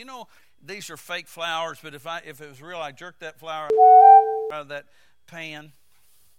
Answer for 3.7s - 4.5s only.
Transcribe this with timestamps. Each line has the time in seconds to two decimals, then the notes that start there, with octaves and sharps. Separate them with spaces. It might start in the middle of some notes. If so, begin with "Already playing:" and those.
Already playing: A4
3.79 F#5
4.01 G5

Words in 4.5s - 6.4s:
out of that pan,